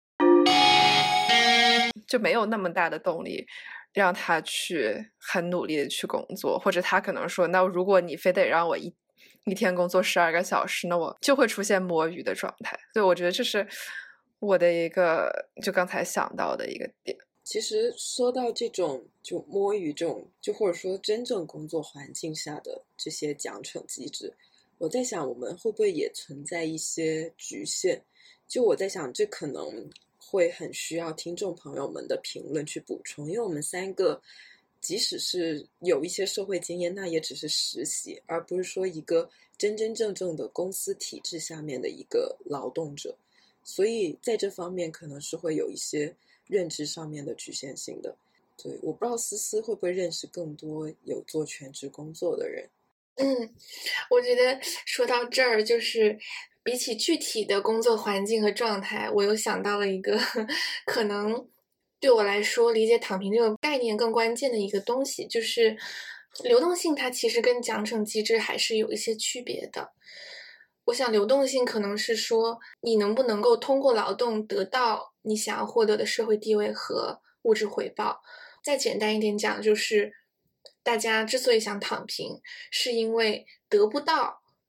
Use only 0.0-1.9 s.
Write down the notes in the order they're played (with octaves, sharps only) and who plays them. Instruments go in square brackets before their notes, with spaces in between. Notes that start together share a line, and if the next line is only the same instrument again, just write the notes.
[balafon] D4 F4 C5
[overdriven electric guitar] D2 G#4 [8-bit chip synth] F#5
[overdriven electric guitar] A#3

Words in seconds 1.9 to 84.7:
就没有那么大的动力。让他去很努力的去工作，或者他可能说，那如果你非得让我一一天工作十二个小时，那我就会出现摸鱼的状态。所以我觉得这是我的一个就刚才想到的一个点。其实说到这种就摸鱼这种，就或者说真正工作环境下的这些奖惩机制，我在想，我们会不会也存在一些局限？就我在想，这可能会很需要听众朋友们的评论去补充，因为我们三个即使是有一些社会经验，那也只是实习，而不是说一个真真正正的公司体制下面的一个劳动者，所以在这方面可能是会有一些认知上面的局限性的。对，我不知道思思会不会认识更多有做全职工作的人。嗯，我觉得说到这儿，就是比起具体的工作环境和状态，我又想到了一个可能对我来说理解躺平这个概念更关键的一个东西，就是流动性。它其实跟奖惩机制还是有一些区别的。我想，流动性可能是说你能不能够通过劳动得到你想要获得的社会地位和物质回报。再简单一点讲，就是。大家之所以想躺平，是因为得不到